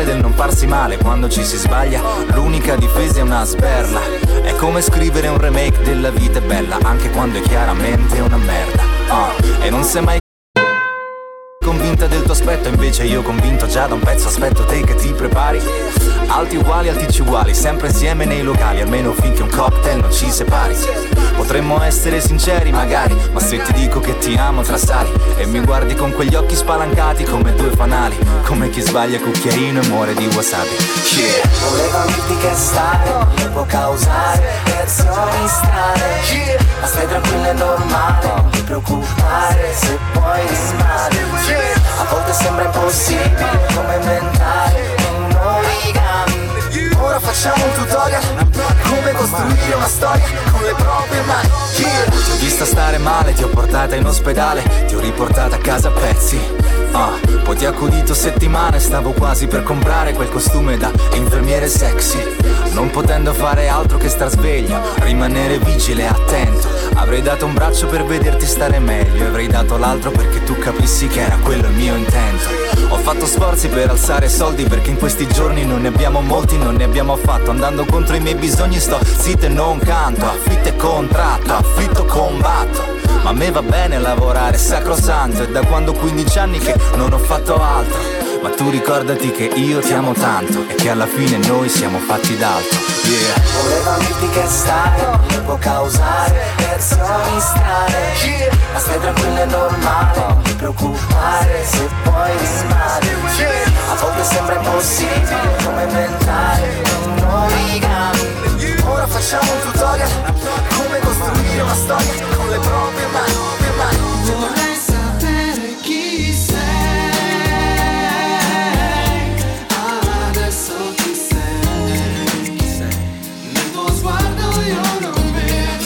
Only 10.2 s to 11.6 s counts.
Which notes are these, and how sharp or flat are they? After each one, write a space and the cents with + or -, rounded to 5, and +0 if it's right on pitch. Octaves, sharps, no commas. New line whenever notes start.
C5 -35